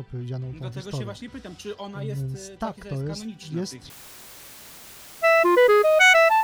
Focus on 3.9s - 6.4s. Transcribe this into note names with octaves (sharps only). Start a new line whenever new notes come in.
E5
F4
B4
G#4
D#5
F#5
E5
A5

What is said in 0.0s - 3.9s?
Opowiedzianą tą Dlatego historię. się właśnie pytam, czy ona jest Więc e, tak, taki, to jest, jest chwili?